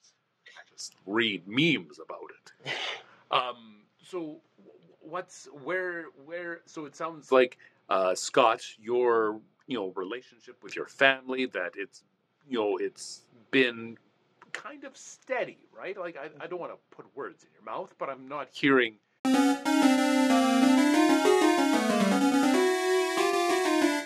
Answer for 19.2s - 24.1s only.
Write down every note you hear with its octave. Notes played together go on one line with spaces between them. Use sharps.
C4
B3 C#4
C#4 D#4
C4 D4
C4 D4
A#3 C4
C4 D4
D4 E4
D#4 F4
C#4 D#4
F#4 G#4
D#4 F4
C#4 D#4
A3 B3
G#3 A#3
G3 A3
B3 C#4
B3 C#4
B3 C#4
C4 D4
E4 F#4
F4 G4
F4 G4
E4 F#4
D#4 F4
D4 E4